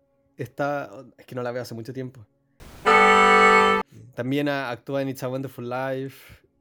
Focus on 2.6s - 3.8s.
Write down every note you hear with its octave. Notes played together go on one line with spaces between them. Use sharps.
G3 B3 A4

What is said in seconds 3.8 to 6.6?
También actúa en It's a Wonderful Life,